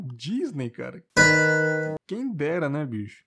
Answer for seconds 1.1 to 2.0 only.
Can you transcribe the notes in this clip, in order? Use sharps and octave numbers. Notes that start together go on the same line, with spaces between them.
D#3 B4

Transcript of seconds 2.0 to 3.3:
Quem dera, né, bicho?